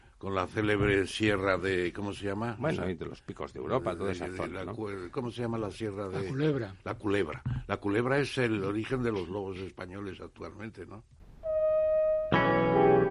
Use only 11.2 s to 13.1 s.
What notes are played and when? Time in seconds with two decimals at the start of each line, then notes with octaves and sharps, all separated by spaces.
11.45 D#5
12.32 B1 E3 C#4
12.74 D4 E4 G4 G#4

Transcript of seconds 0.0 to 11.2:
con la célebre sierra de, ¿cómo se llama? Bueno, de los picos de Europa, toda esa zona, ¿Cómo se llama la sierra de...? La culebra. La culebra. La culebra es el origen de los lobos españoles actualmente, ¿no?